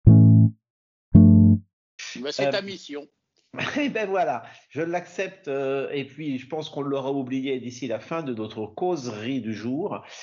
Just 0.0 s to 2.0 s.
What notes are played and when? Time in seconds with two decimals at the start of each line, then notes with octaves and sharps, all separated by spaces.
0.07 A2 E3 A3 C#4
1.14 G2 F3 A3 D4